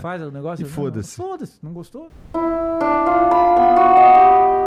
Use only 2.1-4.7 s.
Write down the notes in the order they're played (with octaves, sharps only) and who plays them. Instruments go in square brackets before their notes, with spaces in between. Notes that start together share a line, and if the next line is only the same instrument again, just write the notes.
[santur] E4
D4
F4
B5
B3
F#4
D#5
G4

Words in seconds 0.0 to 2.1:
faz o negócio. E foda-se. Não, Foda-se. Não gostou?